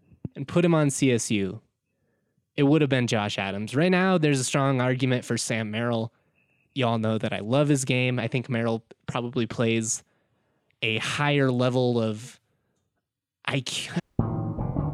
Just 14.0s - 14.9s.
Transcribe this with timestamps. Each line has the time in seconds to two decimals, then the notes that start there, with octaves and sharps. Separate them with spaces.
14.19 A2 D#3 F3
14.58 F1 A#2 D3
14.76 D#2 D3 C#4